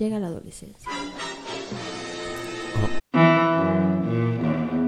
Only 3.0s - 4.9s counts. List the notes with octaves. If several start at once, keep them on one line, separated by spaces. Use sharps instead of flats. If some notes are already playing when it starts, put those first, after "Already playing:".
E3
F#2
A#2
E2